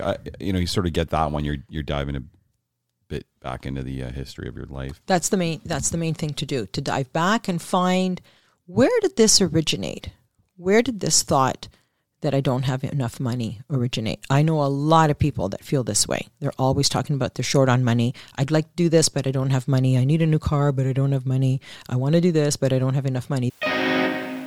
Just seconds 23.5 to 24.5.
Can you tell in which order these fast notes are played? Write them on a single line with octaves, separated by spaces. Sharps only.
D#5 C4 F#4 D#4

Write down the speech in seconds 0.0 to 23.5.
I, you know, you sort of get that when you're you're diving a bit back into the uh, history of your life. That's the main that's the main thing to do, to dive back and find where did this originate? Where did this thought that I don't have enough money originate? I know a lot of people that feel this way. They're always talking about they're short on money. I'd like to do this, but I don't have money. I need a new car, but I don't have money. I want to do this, but I don't have enough money.